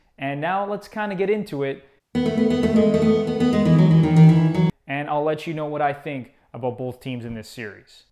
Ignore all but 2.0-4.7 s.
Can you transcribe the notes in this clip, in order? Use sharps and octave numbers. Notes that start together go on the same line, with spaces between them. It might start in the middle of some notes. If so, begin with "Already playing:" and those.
B3
A3
B3
B3
A3
G#3
A3
B3
B3
B3
G#3
E3
F#3
E3
D#3
D#3
E3
F#3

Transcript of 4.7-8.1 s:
and I'll let you know what I think about both teams in this series.